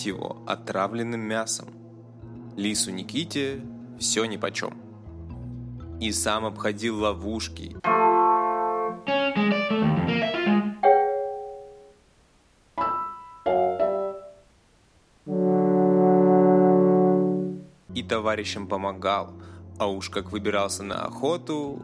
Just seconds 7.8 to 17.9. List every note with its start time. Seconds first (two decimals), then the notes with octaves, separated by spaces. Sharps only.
7.84 F3 A3
9.08 C#4
9.37 G#3
9.52 D5
9.71 A3
9.82 D#2
9.96 F2
10.08 A#3
10.22 E5
10.34 F4
10.46 G#3
10.83 G#4 B4 C#5 E5 F#5 G5
12.78 B5 E6
13.46 F#2 F5
13.79 G3 E5
15.27 D3 F#3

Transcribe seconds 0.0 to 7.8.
его отравленным мясом. Лису Никите все нипочем. И сам обходил ловушки,